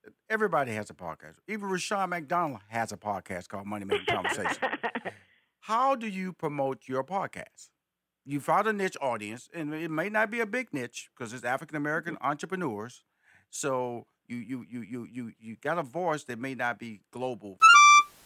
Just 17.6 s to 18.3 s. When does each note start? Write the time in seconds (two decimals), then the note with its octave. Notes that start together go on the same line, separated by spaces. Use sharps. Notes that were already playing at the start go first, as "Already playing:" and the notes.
17.62 E6
17.68 F6
17.74 D6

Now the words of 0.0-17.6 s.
Everybody has a podcast. Even Rushion McDonald has a podcast called Money Making Conversation. How do you promote your podcast? You found a niche audience, and it may not be a big niche because it's African American mm-hmm. entrepreneurs. So you you you you you you got a voice that may not be global